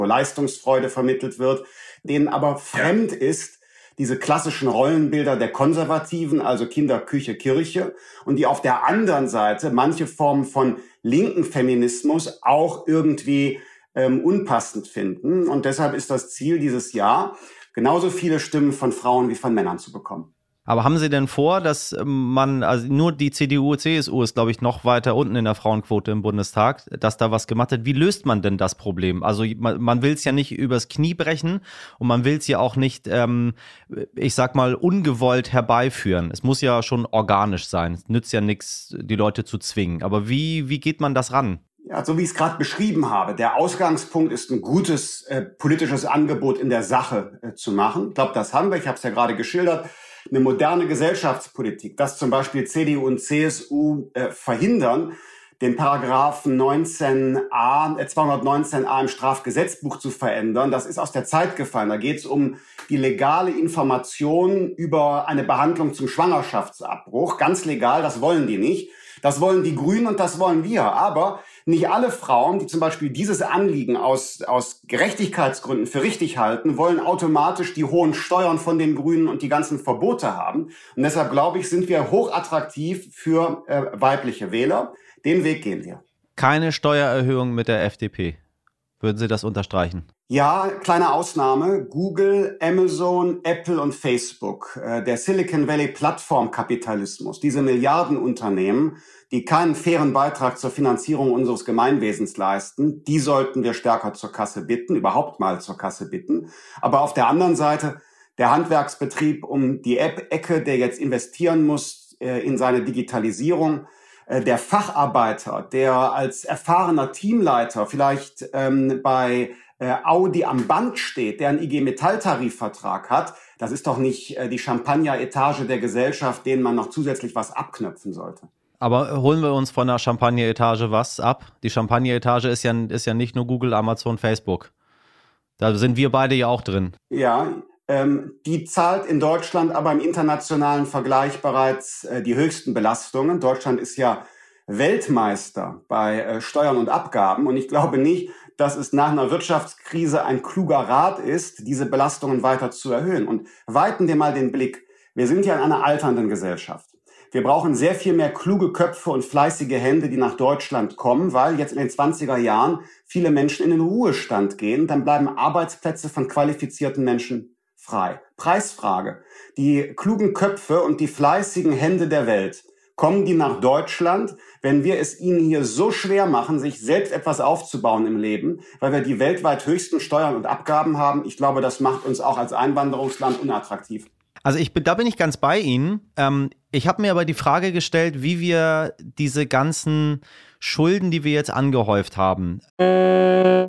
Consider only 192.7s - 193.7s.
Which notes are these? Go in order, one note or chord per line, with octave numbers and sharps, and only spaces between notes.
F#3
F#3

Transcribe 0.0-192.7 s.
wo Leistungsfreude vermittelt wird, denen aber fremd ist, diese klassischen Rollenbilder der Konservativen, also Kinder, Küche, Kirche, und die auf der anderen Seite manche Formen von linken Feminismus auch irgendwie ähm, unpassend finden. Und deshalb ist das Ziel dieses Jahr, genauso viele Stimmen von Frauen wie von Männern zu bekommen. Aber haben Sie denn vor, dass man, also nur die CDU, CSU ist, glaube ich, noch weiter unten in der Frauenquote im Bundestag, dass da was gemacht hat. Wie löst man denn das Problem? Also man, man will es ja nicht übers Knie brechen und man will es ja auch nicht, ähm, ich sag mal, ungewollt herbeiführen. Es muss ja schon organisch sein. Es nützt ja nichts, die Leute zu zwingen. Aber wie, wie geht man das ran? Ja, so wie ich es gerade beschrieben habe, der Ausgangspunkt ist ein gutes äh, politisches Angebot in der Sache äh, zu machen. Ich glaube, das haben wir. Ich habe es ja gerade geschildert. Eine moderne Gesellschaftspolitik, dass zum Beispiel CDU und CSU äh, verhindern, den Paragraphen 19a, äh, 219a im Strafgesetzbuch zu verändern. Das ist aus der Zeit gefallen. Da geht es um die legale Information über eine Behandlung zum Schwangerschaftsabbruch. Ganz legal, das wollen die nicht. Das wollen die Grünen und das wollen wir. Aber Nicht alle Frauen, die zum Beispiel dieses Anliegen aus, aus Gerechtigkeitsgründen für richtig halten, wollen automatisch die hohen Steuern von den Grünen und die ganzen Verbote haben. Und deshalb glaube ich, sind wir hochattraktiv für äh, weibliche Wähler. Den Weg gehen wir. Keine Steuererhöhung mit der FDP. Würden Sie das unterstreichen? Ja, kleine Ausnahme. Google, Amazon, Apple und Facebook. Äh, der Silicon Valley Plattformkapitalismus. Diese Milliardenunternehmen, die keinen fairen Beitrag zur Finanzierung unseres Gemeinwesens leisten, die sollten wir stärker zur Kasse bitten, überhaupt mal zur Kasse bitten. Aber auf der anderen Seite der Handwerksbetrieb um die App-Ecke, der jetzt investieren muss äh, in seine Digitalisierung, der Facharbeiter, der als erfahrener Teamleiter vielleicht ähm, bei äh, Audi am Band steht, der einen IG Metall-Tarifvertrag hat, das ist doch nicht äh, die Champagner-Etage der Gesellschaft, denen man noch zusätzlich was abknöpfen sollte. Aber holen wir uns von der Champagner-Etage was ab? Die Champagner-Etage ist ja, ist ja nicht nur Google, Amazon, Facebook. Da sind wir beide ja auch drin. Ja, ähm, die zahlt in Deutschland aber im internationalen Vergleich bereits äh, die höchsten Belastungen. Deutschland ist ja Weltmeister bei äh, Steuern und Abgaben und ich glaube nicht, dass es nach einer Wirtschaftskrise ein kluger Rat ist, diese Belastungen weiter zu erhöhen. Und weiten wir mal den Blick. Wir sind ja in einer alternden Gesellschaft. Wir brauchen sehr viel mehr kluge Köpfe und fleißige Hände, die nach Deutschland kommen, weil jetzt in den 20er Jahren viele Menschen in den Ruhestand gehen. Dann bleiben Arbeitsplätze von qualifizierten Menschen frei. Preisfrage. Die klugen Köpfe und die fleißigen Hände der Welt kommen die nach Deutschland, wenn wir es ihnen hier so schwer machen, sich selbst etwas aufzubauen im Leben, weil wir die weltweit höchsten Steuern und Abgaben haben. Ich glaube, das macht uns auch als Einwanderungsland unattraktiv. Also ich, da bin ich ganz bei Ihnen. Ähm, ich habe mir aber die Frage gestellt, wie wir diese ganzen Schulden, die wir jetzt angehäuft haben,